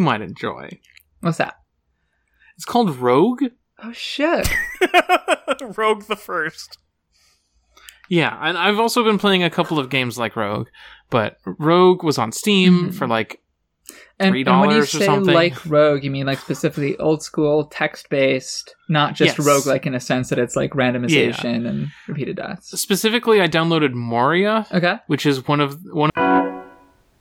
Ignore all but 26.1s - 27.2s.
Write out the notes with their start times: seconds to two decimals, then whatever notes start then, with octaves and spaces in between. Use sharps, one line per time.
26.17 F#3 C#4 E4 B4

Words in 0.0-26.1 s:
might enjoy. What's that? It's called Rogue. Oh shit. Rogue the first. Yeah, and I've also been playing a couple of games like Rogue, but Rogue was on Steam Mhm. for like And, $3 and when you or say something. like Rogue, you mean like specifically old school, text based, not just Yes. Rogue like in a sense that it's like randomization and repeated deaths. specifically I downloaded Moria, Okay. which is one of one